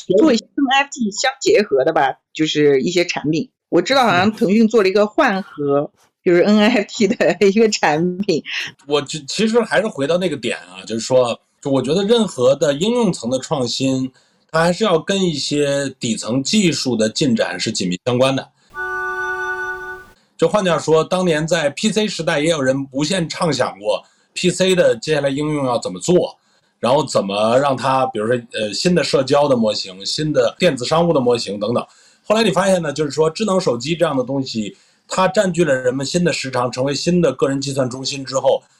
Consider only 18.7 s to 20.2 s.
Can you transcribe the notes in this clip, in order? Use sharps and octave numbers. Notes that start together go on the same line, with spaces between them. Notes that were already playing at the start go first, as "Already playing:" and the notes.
F#4 A5 D6 F#6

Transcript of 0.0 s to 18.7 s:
做一些 NFT 相结合的吧，就是一些产品。我知道好像腾讯做了一个换盒，就是 NFT 的 一个产品。我其实还是回到那个点啊，就是说，就我觉得任何的应用层的创新，它还是要跟一些底层技术的进展是紧密相关的。